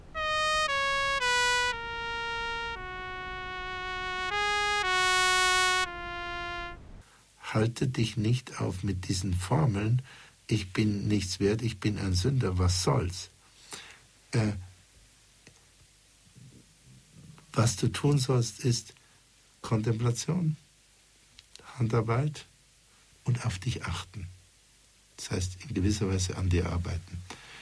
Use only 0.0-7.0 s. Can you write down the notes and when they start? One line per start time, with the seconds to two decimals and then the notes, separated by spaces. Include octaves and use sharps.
0.17 D#5
0.69 C#5
1.21 B4
1.73 A#4
2.76 F#4
4.31 G#4
4.84 F#4
5.86 F4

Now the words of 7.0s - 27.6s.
Halte dich nicht auf mit diesen Formeln, ich bin nichts wert, ich bin ein Sünder, was soll's? Äh, was du tun sollst, ist Kontemplation, Handarbeit und auf dich achten. Das heißt, in gewisser Weise an dir arbeiten.